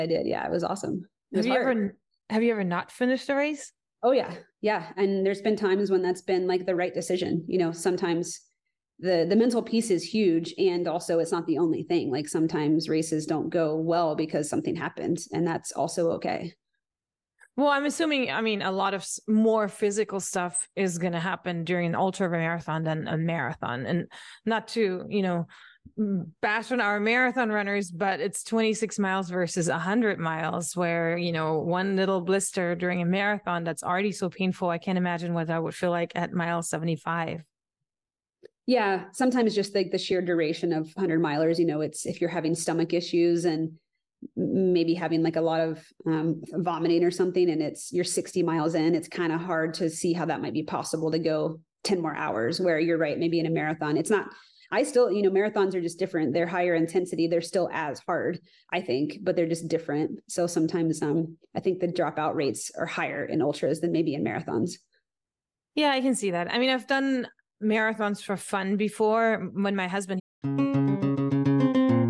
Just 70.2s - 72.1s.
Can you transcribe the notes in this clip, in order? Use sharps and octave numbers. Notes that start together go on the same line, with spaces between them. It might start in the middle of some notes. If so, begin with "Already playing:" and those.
C#3
C#4
C#3
G3
C#3
C#3
C#3
C#3
C4
C4
A#2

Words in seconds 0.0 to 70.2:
I did. Yeah. It was awesome. It was have you hard. ever have you ever not finished a race? Oh yeah. Yeah. And there's been times when that's been like the right decision. You know, sometimes the the mental piece is huge and also it's not the only thing like sometimes races don't go well because something happened and that's also okay well i'm assuming i mean a lot of more physical stuff is going to happen during an ultra marathon than a marathon. And not to you know bash on our marathon runners but it's 26 miles versus 100 miles where you know one little blister during a marathon that's already so painful i can't imagine what that would feel like at mile 75 yeah, sometimes just like the sheer duration of 100 milers, you know, it's if you're having stomach issues and maybe having like a lot of um, vomiting or something and it's you're 60 miles in, it's kind of hard to see how that might be possible to go 10 more hours where you're right, maybe in a marathon. It's not I still, you know, marathons are just different. They're higher intensity. They're still as hard, I think, but they're just different. So sometimes um I think the dropout rates are higher in ultras than maybe in marathons. Yeah, I can see that. I mean, I've done marathons for fun before when my husband